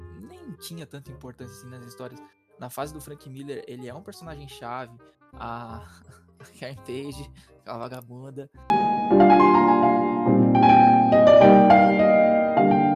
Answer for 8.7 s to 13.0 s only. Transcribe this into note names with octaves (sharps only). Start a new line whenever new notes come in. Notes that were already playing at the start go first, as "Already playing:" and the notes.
Already playing: D#3 G#3 D#4 G#5
G3 D4 F4
F5
G#5
C6
A#5
G#5
F5
A#2 G3 C4 D#4
G5
G#5
G5
D#5
D5
G3 A#3 D#4 G5
F5
D#5
D3 G3 A#3 F5
G5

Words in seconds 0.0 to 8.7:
nem tinha tanta importância assim nas histórias, na fase do Frank Miller, ele é um personagem chave. A, a Karen Page, a vagabunda.